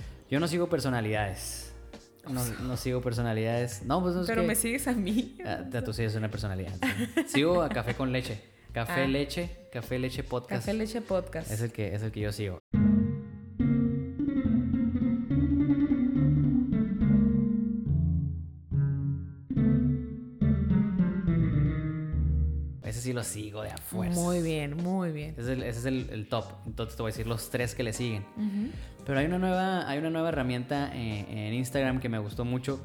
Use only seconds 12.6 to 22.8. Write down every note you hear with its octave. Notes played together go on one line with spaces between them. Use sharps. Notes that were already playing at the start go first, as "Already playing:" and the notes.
F#2 C#3 G#3 A#3
F2 C#3 A#3 C4
D4
C#4
C4
F2 C3 A3 B3
A#3 C4
B3
A#3 C4
D#2 C#3 C#4
D4
C#4
D4
C#4
D4
B3 C#4
D2 D3 C4 D4
D4
B3 C#4
G3 A3
C#2 C#3 G#3 A#3
E2 C#3
F2 C#3
C4
D2 C#3 A3 B3
D#2 C#3 G3 A3
F#3 G#3
F3 G3
C2 A#2 E3
D#3
D3
D#3
D2 C3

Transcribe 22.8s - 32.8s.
Ese sí lo sigo de a fuerza. Muy bien, muy bien. Ese es, el, ese es el, el top. Entonces te voy a decir los tres que le siguen. Pero hay una nueva, hay una nueva herramienta en, en Instagram que me gustó mucho,